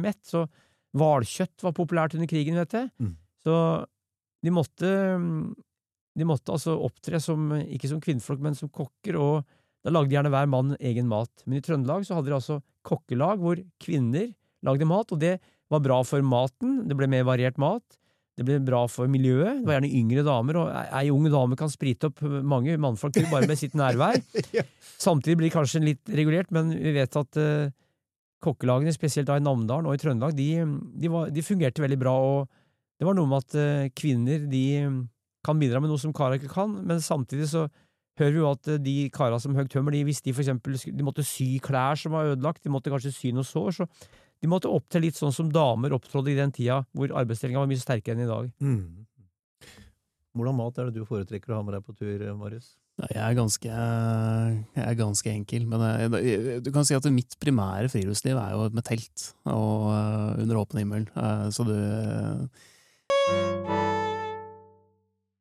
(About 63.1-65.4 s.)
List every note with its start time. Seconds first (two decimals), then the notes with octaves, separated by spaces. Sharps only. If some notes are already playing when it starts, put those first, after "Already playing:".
Already playing: C#5
63.26 G2 F3
63.66 G2 E3 G3 A4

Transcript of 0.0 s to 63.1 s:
mett, så hvalkjøtt var populært under krigen, vet du. Mm. så de måtte, de måtte altså opptre som, ikke som kvinnfolk, men som kokker, og da lagde gjerne hver mann egen mat. Men i Trøndelag så hadde de altså kokkelag hvor kvinner lagde mat, og det var bra for maten, det ble mer variert mat. Det ble bra for miljøet. Det var gjerne yngre damer, og ei ung dame kan sprite opp mange mannfolk til bare med sitt nærvær. Ja. Samtidig blir det kanskje litt regulert, men vi vet at uh, kokkelagene, spesielt da i Namdalen og i Trøndelag, de, de, var, de fungerte veldig bra, og det var noe med at uh, kvinner de kan bidra med noe som karer ikke kan, men samtidig så hører vi jo at eh, de kara som høgg tømmer, de, hvis de for eksempel de måtte sy klær som var ødelagt, de måtte kanskje sy noe sår, så de måtte opptre litt sånn som damer opptrådde i den tida hvor arbeidsdelinga var mye sterkere enn i dag. Mm. Hvordan mat er det du foretrekker å ha med deg på tur, Marius? Jeg er ganske, jeg er ganske enkel, men jeg, du kan si at mitt primære friluftsliv er jo med telt og eh, under åpen himmel. Eh, så du eh,